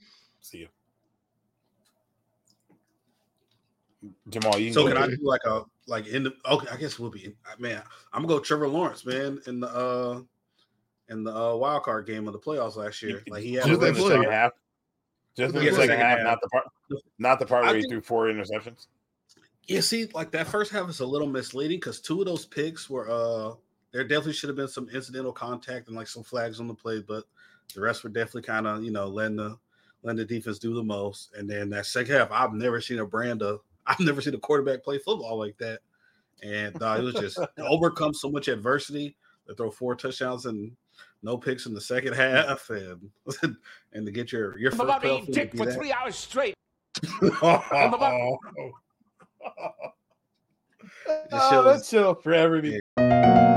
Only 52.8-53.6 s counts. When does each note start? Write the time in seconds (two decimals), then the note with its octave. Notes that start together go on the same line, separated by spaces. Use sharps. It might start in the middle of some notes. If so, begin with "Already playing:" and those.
52.97 B2 D#5
53.11 F5
53.23 F#3 A#3 F#5
53.36 F5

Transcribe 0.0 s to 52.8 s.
See you, Jamal. You can so go can I do like a like in the okay? I guess we'll be man. I'm gonna go Trevor Lawrence, man, in the uh in the uh, wild card game of the playoffs last year. Like he had Just in the play. second half. Just in the second second half, half. not the part, not the part I where he think- threw four interceptions. Yeah, see, like that first half is a little misleading because two of those picks were uh there definitely should have been some incidental contact and like some flags on the play, but the rest were definitely kind of you know letting the letting the defense do the most. And then that second half, I've never seen a brand of I've never seen a quarterback play football like that. And uh, it was just overcome so much adversity to throw four touchdowns and no picks in the second half and and to get your your I'm first about to eat dick for that. three hours straight. About- Oh, shows- that shit'll forever be Yeah.